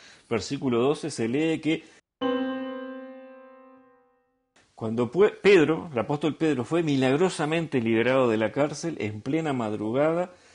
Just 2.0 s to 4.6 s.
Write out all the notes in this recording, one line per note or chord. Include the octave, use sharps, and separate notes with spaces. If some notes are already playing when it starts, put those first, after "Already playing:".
B3 C4 F#7